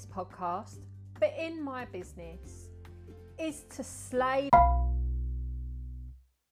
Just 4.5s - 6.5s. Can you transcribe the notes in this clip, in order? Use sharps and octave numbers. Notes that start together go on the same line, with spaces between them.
B1 F4 F5 B5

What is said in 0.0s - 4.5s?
podcast, but in my business, is to slay